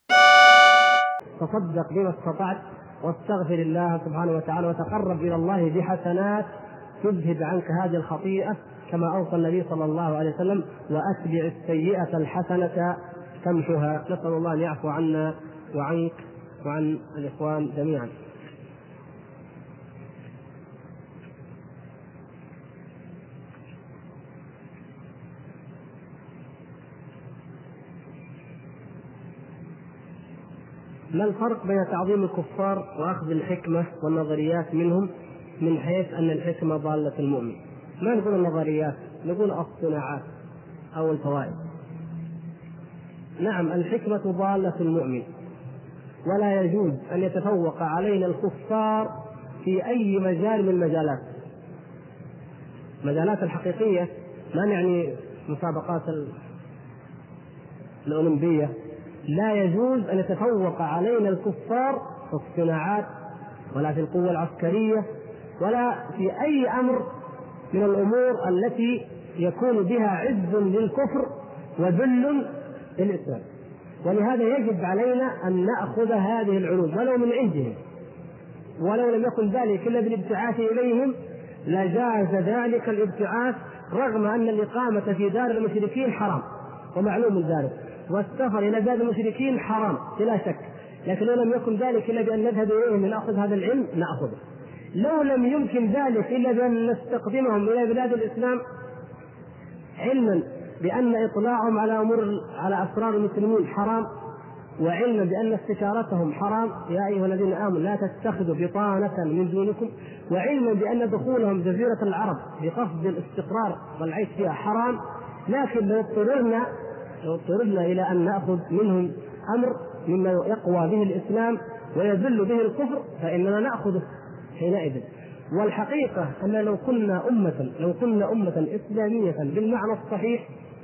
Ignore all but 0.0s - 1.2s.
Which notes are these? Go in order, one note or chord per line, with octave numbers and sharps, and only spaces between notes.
D5 F#5